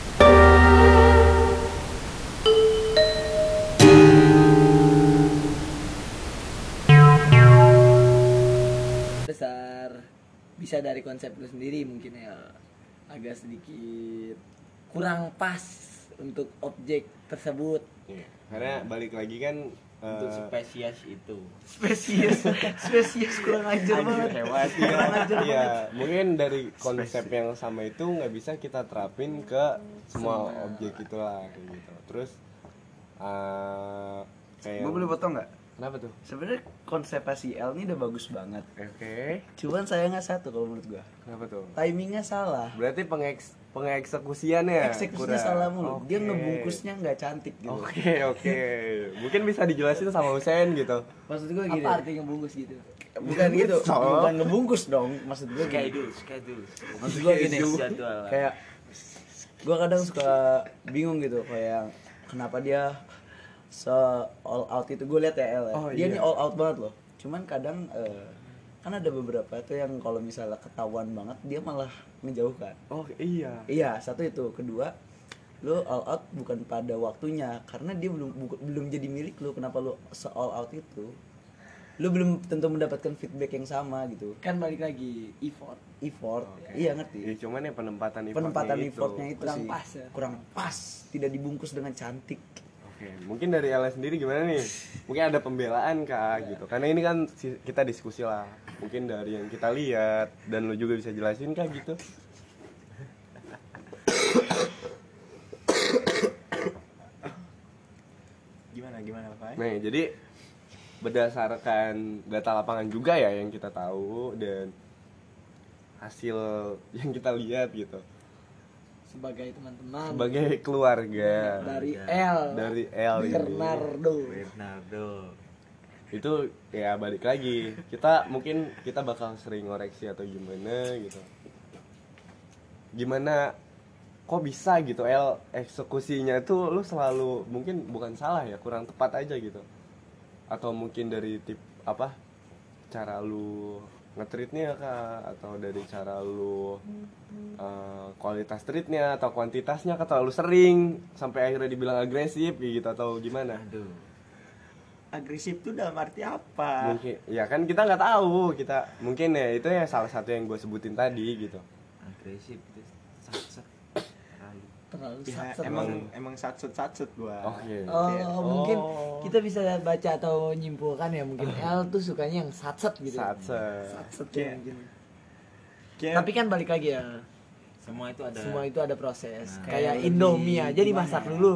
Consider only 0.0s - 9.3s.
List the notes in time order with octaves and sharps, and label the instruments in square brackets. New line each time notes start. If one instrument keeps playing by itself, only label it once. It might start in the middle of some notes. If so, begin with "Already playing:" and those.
[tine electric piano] D#2 [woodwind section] B3 [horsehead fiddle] G4 A#4 [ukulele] D5
[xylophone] A4
D#5
[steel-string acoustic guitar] D3 D#3 G4 G#4
[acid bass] D3
B2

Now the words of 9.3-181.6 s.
besar bisa dari konsep lu sendiri mungkin ya agak sedikit kurang pas untuk objek tersebut Iya. Karena balik lagi kan untuk eh, spesies itu spesies spesies kurang ajar banget hewan Iya, mungkin dari konsep yang sama itu nggak bisa kita terapin ke semua objek itulah kayak gitu. Terus eh kayak Gue boleh potong nggak? Kenapa tuh? Sebenarnya konsepasi L ini udah bagus banget. Oke. Cuman sayangnya satu kalau menurut gua. Kenapa tuh? Timingnya salah. Berarti pengeks pengeksekusiannya Eksekusinya kurang. salah mulu. Dia Oke. ngebungkusnya nggak cantik gitu. Oke, oke. Mungkin bisa dijelasin sama Husein gitu. Maksud gua gini. Apa artinya bungkus gitu? Bukan gitu. So. Bukan ngebungkus dong. Maksud gua gini. schedule schedule Maksud gua gini. jadwal Kayak gua kadang suka bingung gitu kayak kenapa dia se all out itu gue lihat ya L ya. Oh, dia iya. nih all out banget loh cuman kadang eh, kan ada beberapa tuh yang kalau misalnya ketahuan banget dia malah ngejauhkan Oh iya. iya satu itu kedua lu all out bukan pada waktunya karena dia belum bu- belum jadi milik lu kenapa lu se all out itu lu belum tentu mendapatkan feedback yang sama gitu Kan balik lagi effort. effort Oke. iya ngerti Ya, cuman ya penempatan effortnya penempatan itu. effortnya itu Kurang sih pas ya. kurang pas tidak dibungkus dengan cantik Oke, mungkin dari Ella sendiri gimana nih? Mungkin ada pembelaan kah gitu? Karena ini kan kita diskusi lah. Mungkin dari yang kita lihat dan lu juga bisa jelasin kah gitu? Gimana gimana Pak? Nah, jadi berdasarkan data lapangan juga ya yang kita tahu dan hasil yang kita lihat gitu. Sebagai teman-teman. Sebagai keluarga dari. L. dari L ini. Bernardo. Bernardo itu ya balik lagi. Kita mungkin kita bakal sering ngoreksi atau gimana gitu. Gimana kok bisa gitu L eksekusinya tuh lu selalu mungkin bukan salah ya kurang tepat aja gitu. Atau mungkin dari tip apa cara lu ngetritnya kah? Atau dari cara lu eh, kualitas treatnya atau kuantitasnya kah? Terlalu sering sampai akhirnya dibilang agresif gitu atau gimana? Aduh Agresif tuh dalam arti apa? mungkin ya kan kita nggak tahu kita mungkin ya itu ya salah satu yang gue sebutin tadi gitu agresif itu sakset terlalu Terlalu Ya, satset. emang emang satsut satsut gua. oke Oh, Kayak- mungkin Oh. kita bisa baca atau nyimpulkan ya mungkin L tuh sukanya yang satset gitu. saat se Satset ya Kayak- mungkin. Tapi kan balik lagi ya, semua itu ada semua itu ada proses. Nah. Kayak Indomie aja dimasak gimana dulu